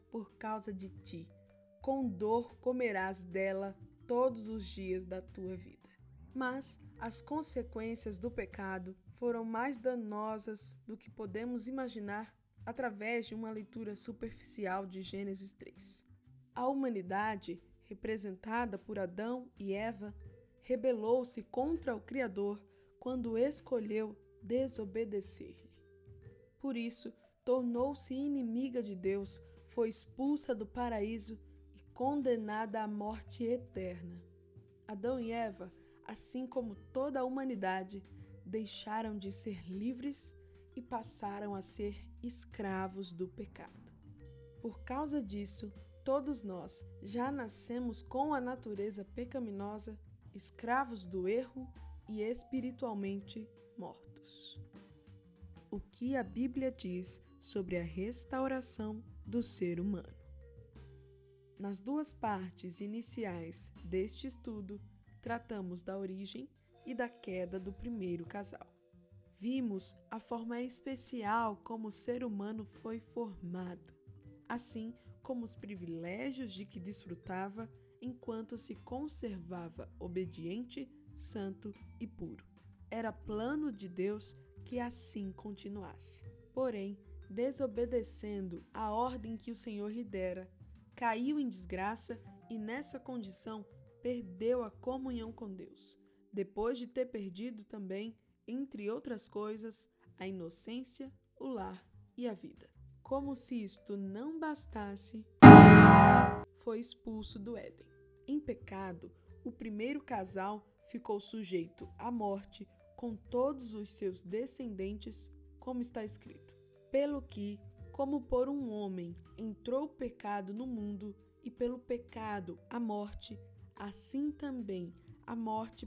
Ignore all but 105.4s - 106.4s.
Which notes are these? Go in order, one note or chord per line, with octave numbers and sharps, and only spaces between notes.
B1 E2 G#2 B2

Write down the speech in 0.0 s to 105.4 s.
por causa de ti. Com dor comerás dela todos os dias da tua vida. Mas as consequências do pecado foram mais danosas do que podemos imaginar através de uma leitura superficial de Gênesis 3. A humanidade, representada por Adão e Eva, rebelou-se contra o Criador quando escolheu desobedecer-lhe. Por isso, tornou-se inimiga de Deus, foi expulsa do paraíso e condenada à morte eterna. Adão e Eva, assim como toda a humanidade, deixaram de ser livres e passaram a ser escravos do pecado. Por causa disso, todos nós já nascemos com a natureza pecaminosa, escravos do erro e espiritualmente mortos o que a Bíblia diz sobre a restauração do ser humano. Nas duas partes iniciais deste estudo, tratamos da origem e da queda do primeiro casal. Vimos a forma especial como o ser humano foi formado, assim como os privilégios de que desfrutava enquanto se conservava obediente, santo e puro. Era plano de Deus que assim continuasse. Porém, desobedecendo a ordem que o Senhor lhe dera, caiu em desgraça e, nessa condição, perdeu a comunhão com Deus, depois de ter perdido também, entre outras coisas, a inocência, o lar e a vida. Como se isto não bastasse,